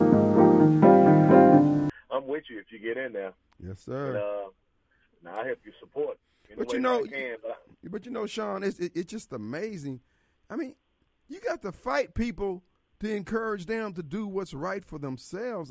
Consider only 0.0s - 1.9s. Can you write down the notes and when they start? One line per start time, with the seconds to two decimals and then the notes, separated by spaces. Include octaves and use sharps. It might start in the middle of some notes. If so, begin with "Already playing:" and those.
Already playing: G#2 F3 A#3 D#4 G4
0.12 G#2
0.35 F3 A#3 D#4 G4
0.59 D#3
0.82 G3 C4 F4
1.06 D#3
1.29 G3 C4 F4
1.52 D3